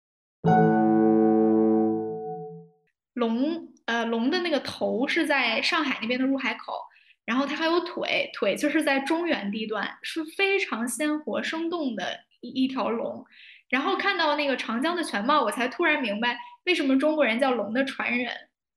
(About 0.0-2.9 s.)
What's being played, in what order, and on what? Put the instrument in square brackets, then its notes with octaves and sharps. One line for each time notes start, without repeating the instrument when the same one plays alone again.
[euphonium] A2 [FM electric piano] E3 A4 F#5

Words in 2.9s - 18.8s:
龙呃龙的那个头是在上海那边的入海口。然后它还有腿，腿就是在中原地段，是非常鲜活生动的一一条龙。然后看到那个长江的全貌，我才突然明白为什么中国人叫龙的传人。